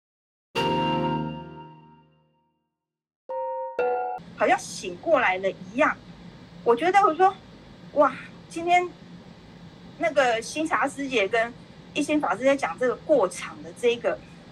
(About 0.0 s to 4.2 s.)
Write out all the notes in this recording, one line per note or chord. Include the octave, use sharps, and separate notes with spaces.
D#2 C3 F3 A#4 A#5 F7
C5 A#5
B4 F#5 G#5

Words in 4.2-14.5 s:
好像醒过来了一样。”我觉得我说：“哇，今天那个新霞师姐跟一心法师在讲这个过场的这个